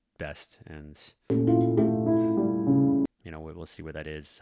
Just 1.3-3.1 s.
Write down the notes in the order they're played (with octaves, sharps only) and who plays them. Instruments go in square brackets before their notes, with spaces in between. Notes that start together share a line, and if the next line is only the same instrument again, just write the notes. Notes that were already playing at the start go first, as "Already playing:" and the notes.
Already playing: [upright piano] A#2 A3 C#4 [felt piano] G4 A4
[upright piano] E4 [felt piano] F4
[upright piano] A3 [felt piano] G4
[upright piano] E4
G3
C#3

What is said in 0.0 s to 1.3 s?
best, and